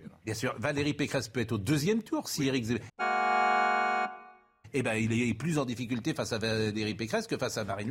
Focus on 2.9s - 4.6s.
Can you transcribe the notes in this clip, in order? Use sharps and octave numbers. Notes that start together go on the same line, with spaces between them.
G#3 A#3 F#4 F#5 G#5 F6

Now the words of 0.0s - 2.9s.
alors. Bien sûr, Valérie Pécresse peut être au deuxième tour si Éric Zemmour.